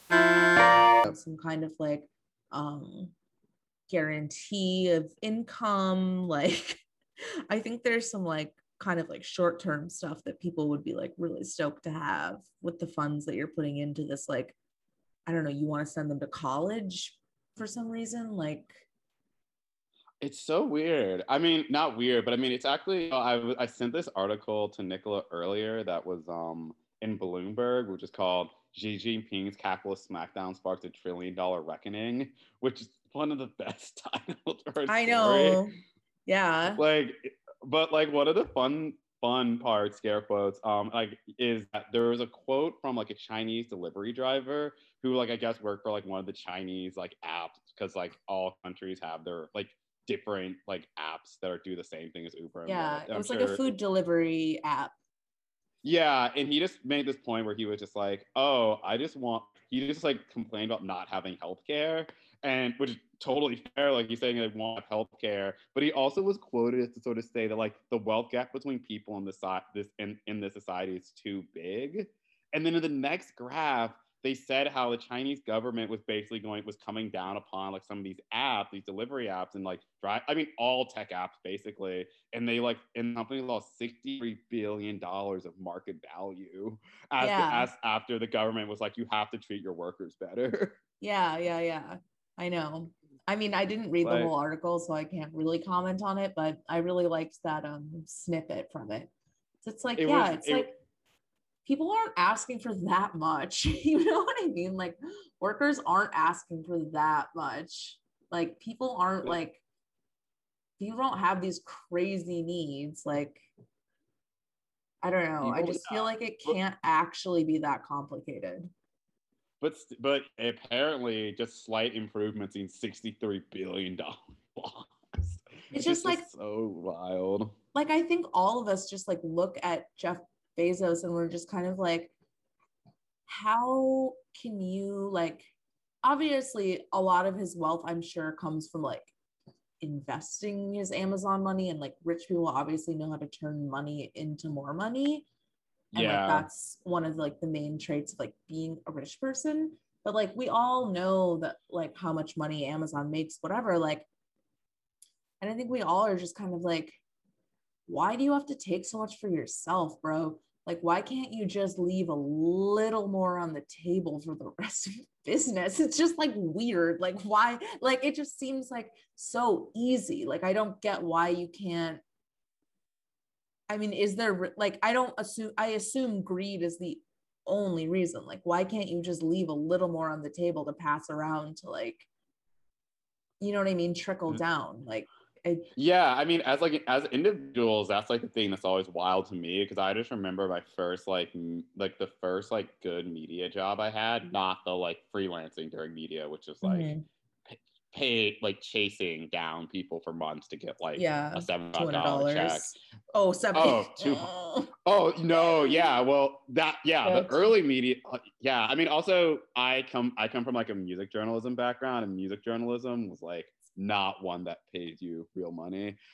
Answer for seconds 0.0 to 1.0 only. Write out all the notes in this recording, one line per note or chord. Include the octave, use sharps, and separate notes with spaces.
F3 E4
F4 A#4 D5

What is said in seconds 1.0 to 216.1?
have some kind of like um guarantee of income like i think there's some like kind of like short term stuff that people would be like really stoked to have with the funds that you're putting into this like i don't know you want to send them to college for some reason. Like, it's so weird. I mean, not weird, but I mean, it's actually. I I sent this article to Nicola earlier that was um in Bloomberg, which is called Xi Jinping's capitalist smackdown sparked a trillion dollar reckoning, which is one of the best titles. I know. Yeah. Like, but like one of the fun fun part, scare quotes, um, like is that there was a quote from like a Chinese delivery driver who like I guess worked for like one of the Chinese like apps because like all countries have their like different like apps that are do the same thing as Uber. Yeah, it was sure, like a food delivery app. Yeah, and he just made this point where he was just like, "Oh, I just want." He just like complained about not having health care, and which totally fair. Like he's saying they want health care, but he also was quoted to sort of say that like the wealth gap between people in the side this in in this society is too big. And then in the next graph, they said how the Chinese government was basically going was coming down upon like some of these apps, these delivery apps, and like drive. I mean, all tech apps basically, and they like and the company lost sixty three billion dollars of market value as, yeah. as after the government was like, you have to treat your workers better. Yeah, yeah, yeah. I know. I mean, I didn't read like, the whole article, so I can't really comment on it, but I really liked that um snippet from it. So it's like, it yeah, was, it's it, like people aren't asking for that much. you know what I mean? Like workers aren't asking for that much. Like people aren't like you don't have these crazy needs. Like I don't know. People I just feel like it can't actually be that complicated. But but apparently just slight improvements in 63 billion dollars. It's, it's just, just like so wild. Like I think all of us just like look at Jeff Bezos and we're just kind of like, how can you like obviously a lot of his wealth i'm sure comes from like investing his amazon money and like rich people obviously know how to turn money into more money and yeah. like that's one of like the main traits of like being a rich person but like we all know that like how much money amazon makes whatever like and i think we all are just kind of like why do you have to take so much for yourself, bro? Like, why can't you just leave a little more on the table for the rest of business? It's just like weird. Like, why? Like, it just seems like so easy. Like, I don't get why you can't. I mean, is there like, I don't assume, I assume greed is the only reason. Like, why can't you just leave a little more on the table to pass around to like, you know what I mean? Trickle mm-hmm. down. Like, I, yeah, I mean, as like as individuals, that's like the thing that's always wild to me because I just remember my first like m- like the first like good media job I had, not the like freelancing during media, which is like mm-hmm. Paid like chasing down people for months to get like yeah a seven dollar check. Oh, seven. Oh, two, oh no, yeah. Well, that yeah, the early media. Uh, yeah, I mean, also I come I come from like a music journalism background, and music journalism was like not one that pays you real money.